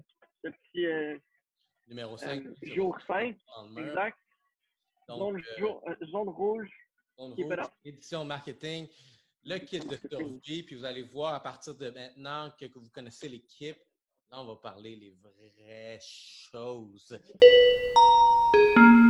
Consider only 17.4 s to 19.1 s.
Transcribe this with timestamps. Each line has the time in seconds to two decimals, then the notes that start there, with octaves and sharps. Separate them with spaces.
17.42 B4
17.96 A#5
18.54 G#4
18.76 A#3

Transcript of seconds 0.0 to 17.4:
ce petit euh, numéro 5. jour 5. Exact. zone, rouge. Zone rouge, édition marketing. Le kit de survie, puis vous allez voir à partir de maintenant que, vous connaissez l'équipe, Là, on va parler les vraies choses.